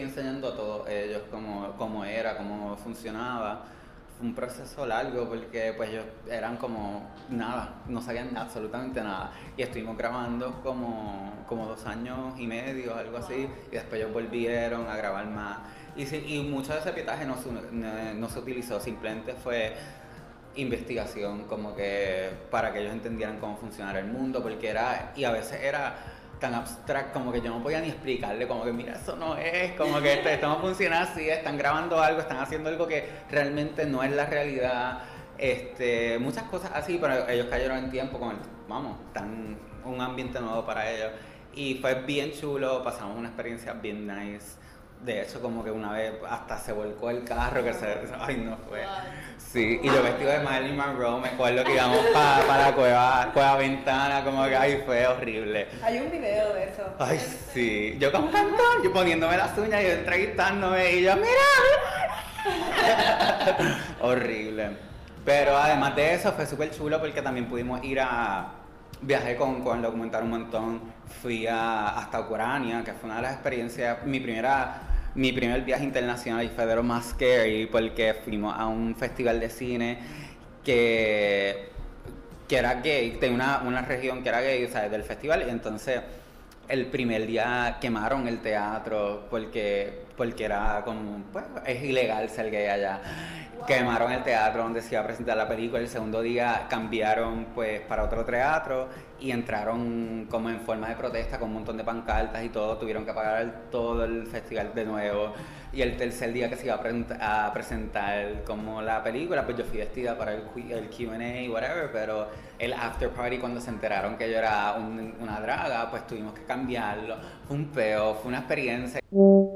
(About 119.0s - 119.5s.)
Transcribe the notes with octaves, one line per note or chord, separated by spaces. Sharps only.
G3